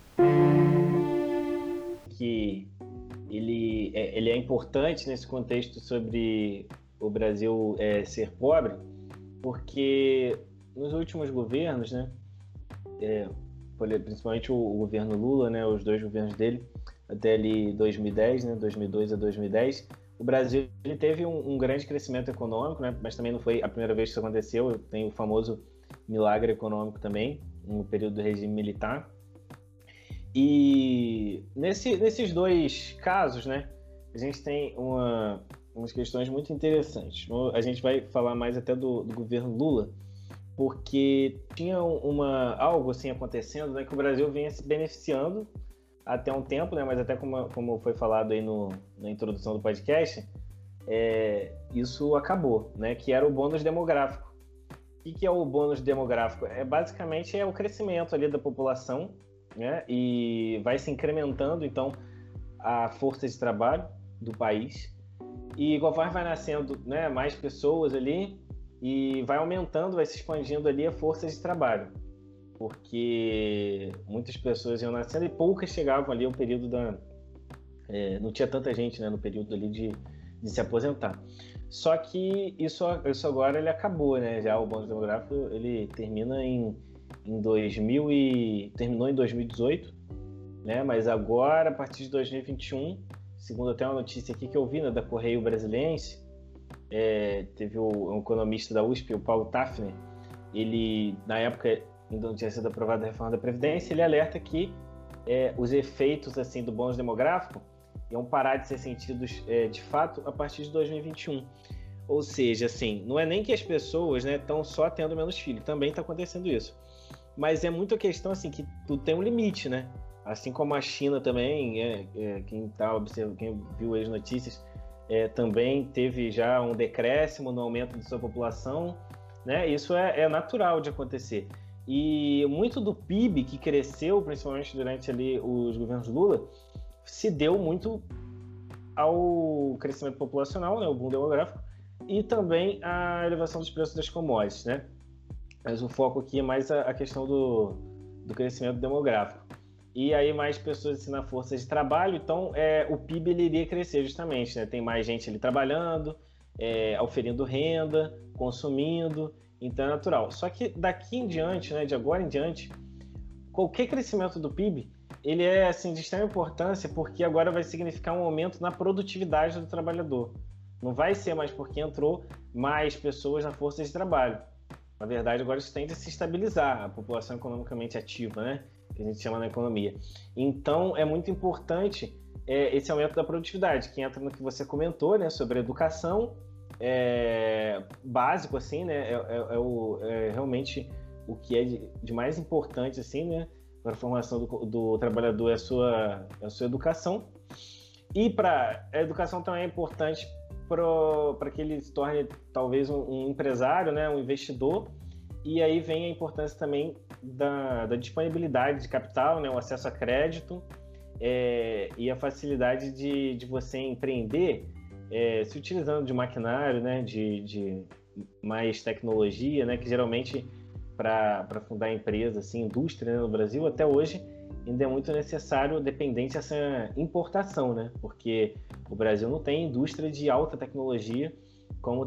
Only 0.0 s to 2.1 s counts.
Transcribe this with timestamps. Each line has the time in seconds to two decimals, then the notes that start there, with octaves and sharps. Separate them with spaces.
0.19 D3 F3 F4
0.95 D4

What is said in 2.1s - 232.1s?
que ele é, ele é importante nesse contexto sobre o Brasil é, ser pobre, porque nos últimos governos, né? É, principalmente o, o, governo Lula, né? Os dois governos dele, até ali 2010, né? 2002 a 2010, o Brasil ele teve um, um, grande crescimento econômico, né? mas também não foi a primeira vez que isso aconteceu. Tem o famoso milagre econômico também, no período do regime militar. E nesse, nesses dois casos, né, a gente tem uma, umas questões muito interessantes. A gente vai falar mais até do, do governo Lula, porque tinha uma, algo assim acontecendo né, que o Brasil vinha se beneficiando até um tempo, né? Mas até como, como foi falado aí no, na introdução do podcast, é, isso acabou, né? Que era o bônus demográfico. O que, que é o bônus demográfico? É basicamente é o crescimento ali da população, né? E vai se incrementando então a força de trabalho do país. E conforme vai nascendo, né, mais pessoas ali e vai aumentando, vai se expandindo ali a força de trabalho porque muitas pessoas iam nascendo e poucas chegavam ali ao período da. É, não tinha tanta gente né, no período ali de, de se aposentar. Só que isso, isso agora ele acabou, né? Já o bônus demográfico ele termina em, em 2000 e terminou em 2018, né? Mas agora a partir de 2021, segundo até uma notícia aqui que eu vi né, da Correio Brasiliense, é, teve o um economista da USP, o Paulo Tafner, ele na época ainda não tinha sido aprovada a reforma da Previdência, ele alerta que é, os efeitos assim do bônus demográfico iam parar de ser sentidos é, de fato a partir de 2021. Ou seja, assim, não é nem que as pessoas estão né, só tendo menos filhos, também está acontecendo isso. Mas é muito a questão assim que tudo tem um limite, né? Assim como a China também, é, é quem tá observando, quem viu as notícias, é, também teve já um decréscimo no aumento de sua população, né? Isso é, é natural de acontecer. E muito do PIB que cresceu, principalmente durante ali os governos Lula, se deu muito ao crescimento populacional, né, o boom demográfico, e também a elevação dos preços das commodities, né? Mas o foco aqui é mais a, a questão do, do crescimento demográfico. E aí mais pessoas assim, na força de trabalho, então é, o PIB ele iria crescer justamente, né? Tem mais gente ali trabalhando, é, oferindo renda, consumindo, então é natural. Só que daqui em diante, né, de agora em diante, qualquer crescimento do PIB, ele é assim de extrema importância porque agora vai significar um aumento na produtividade do trabalhador. Não vai ser mais porque entrou mais pessoas na força de trabalho. Na verdade, agora isso tende a se estabilizar, a população economicamente ativa, né? Que a gente chama na economia. Então, é muito importante é, esse aumento da produtividade, que entra no que você comentou, né? Sobre educação é, básico, assim, né? É, é, é, o, é realmente o que é de, de, mais importante, assim, né? Para a formação do, do trabalhador é a sua, é a sua educação. E para a educação também é importante para que ele se torne talvez um, um, empresário, né? Um investidor. E aí vem a importância também da, da disponibilidade de capital, né? O acesso a crédito é, e a facilidade de, de você empreender é, se utilizando de maquinário, né, de, de mais tecnologia, né, que geralmente para fundar empresa, assim, indústria né, no Brasil, até hoje ainda é muito necessário, dependente dessa importação, né, porque o Brasil não tem indústria de alta tecnologia como